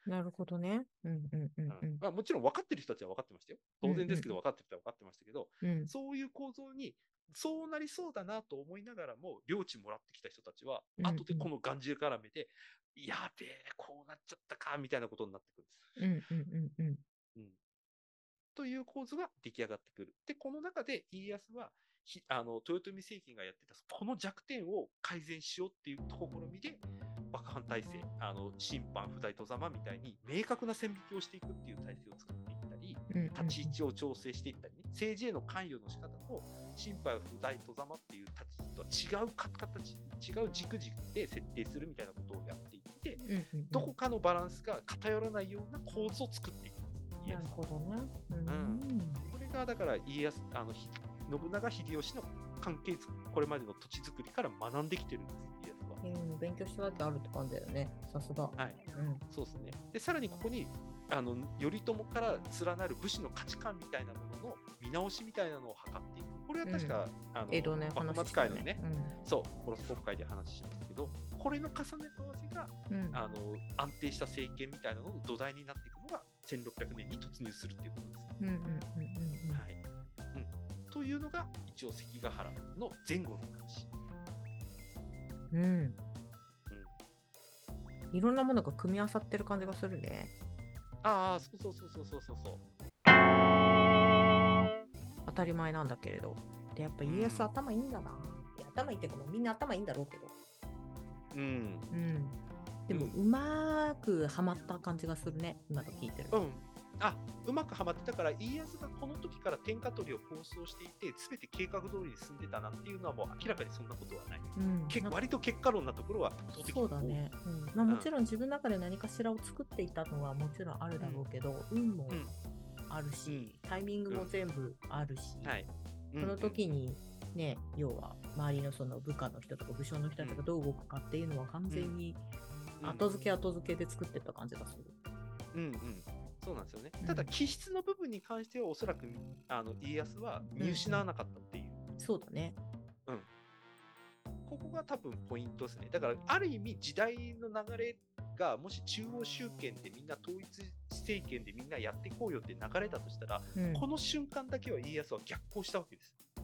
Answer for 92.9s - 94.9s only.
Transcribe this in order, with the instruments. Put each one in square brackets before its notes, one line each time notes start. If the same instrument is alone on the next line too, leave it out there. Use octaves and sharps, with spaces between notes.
[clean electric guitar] F#2 A#2 [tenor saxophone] A3 [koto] C4 F#4 C5 [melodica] C#6